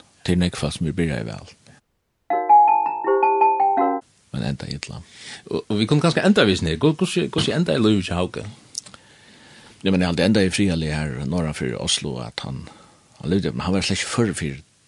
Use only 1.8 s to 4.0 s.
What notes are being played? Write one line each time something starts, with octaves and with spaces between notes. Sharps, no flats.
D#4 F#4 A#4 C#5 F5
G#5
A5
A#5
E4 G4 C5
A5
A5
G5
C#4 F#4 A#4 C#5 F5